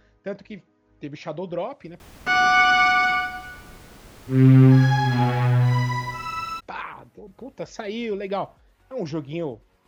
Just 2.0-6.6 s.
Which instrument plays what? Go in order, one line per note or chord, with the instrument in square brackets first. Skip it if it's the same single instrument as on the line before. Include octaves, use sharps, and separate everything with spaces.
[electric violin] F#5 D6
[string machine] C3
G#5
B2
B5
E6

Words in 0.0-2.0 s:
Tanto que teve Shadow Drop, né?